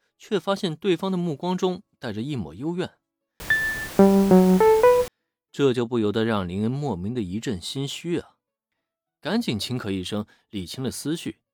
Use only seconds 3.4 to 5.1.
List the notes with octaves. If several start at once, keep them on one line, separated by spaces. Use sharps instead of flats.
A6
G3
F#3
A4
B4